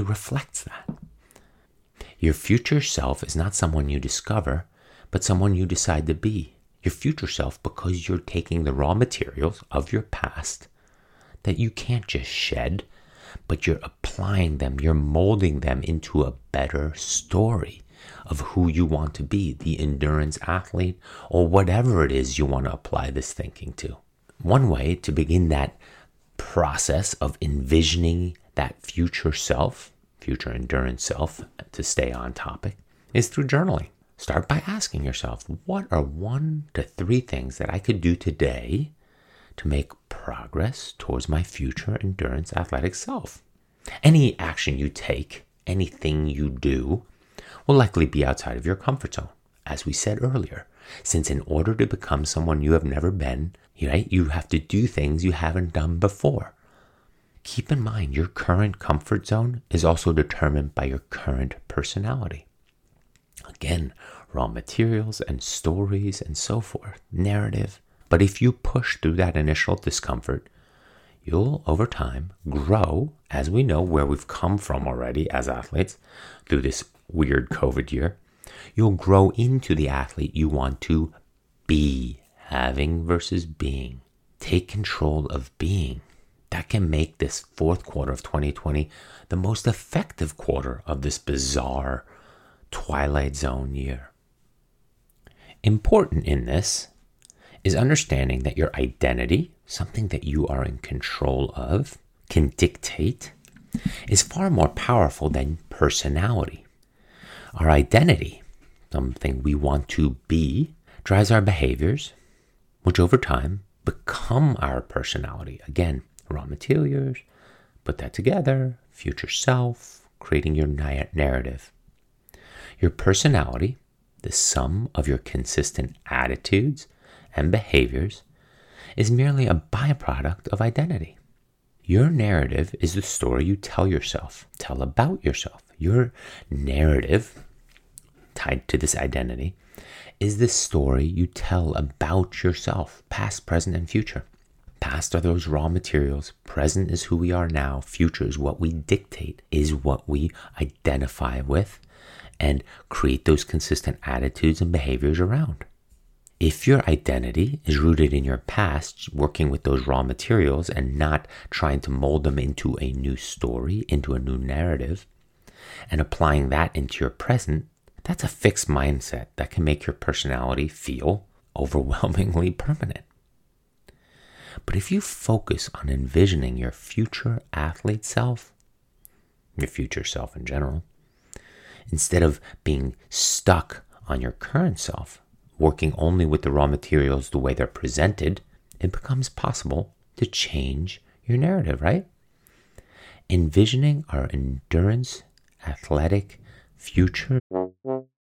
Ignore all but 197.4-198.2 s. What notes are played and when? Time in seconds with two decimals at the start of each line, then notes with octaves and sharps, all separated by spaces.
197.52 F#2
197.86 C3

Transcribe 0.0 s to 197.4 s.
reflects that. Your future self is not someone you discover, but someone you decide to be. Your future self because you're taking the raw materials of your past that you can't just shed, but you're applying them, you're molding them into a better story of who you want to be, the endurance athlete, or whatever it is you want to apply this thinking to. One way to begin that process of envisioning that future self, future endurance self, to stay on topic, is through journaling. Start by asking yourself, what are one to three things that I could do today to make progress towards my future endurance athletic self. Any action you take, anything you do, will likely be outside of your comfort zone, as we said earlier. Since in order to become someone you have never been, right, you have to do things you haven't done before. Keep in mind your current comfort zone is also determined by your current personality. Again, raw materials and stories and so forth, narrative, but if you push through that initial discomfort, you'll over time grow, as we know where we've come from already as athletes through this weird COVID year. You'll grow into the athlete you want to be, having versus being. Take control of being. That can make this fourth quarter of 2020 the most effective quarter of this bizarre Twilight Zone year. Important in this is understanding that your identity, something that you are in control of, can dictate, is far more powerful than personality. Our identity, something we want to be, drives our behaviors, which over time become our personality. Again, raw materials, put that together, future self, creating your narrative. Your personality, the sum of your consistent attitudes, and behaviors is merely a byproduct of identity. Your narrative is the story you tell yourself, tell about yourself. Your narrative, tied to this identity, is the story you tell about yourself, past, present, and future. Past are those raw materials, present is who we are now, future is what we dictate, is what we identify with, and create those consistent attitudes and behaviors around. If your identity is rooted in your past, working with those raw materials and not trying to mold them into a new story, into a new narrative, and applying that into your present, that's a fixed mindset that can make your personality feel overwhelmingly permanent. But if you focus on envisioning your future athlete self, your future self in general, instead of being stuck on your current self, working only with the raw materials the way they're presented, it becomes possible to change your narrative, right? Envisioning our endurance, athletic, future